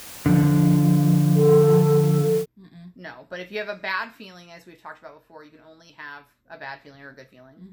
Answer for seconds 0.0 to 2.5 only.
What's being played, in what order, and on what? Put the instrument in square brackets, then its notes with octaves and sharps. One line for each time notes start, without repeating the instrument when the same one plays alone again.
[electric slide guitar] D3 F3
[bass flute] A4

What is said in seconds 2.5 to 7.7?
Mm-mm. No. But if you have a bad feeling, as we've talked about before, you can only have a bad feeling or a good feeling, Mhm.